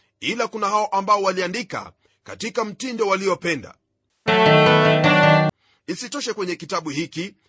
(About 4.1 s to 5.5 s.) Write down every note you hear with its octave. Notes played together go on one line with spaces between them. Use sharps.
F#3 A3
D#3
B3
D#3
F#3 D4
D#3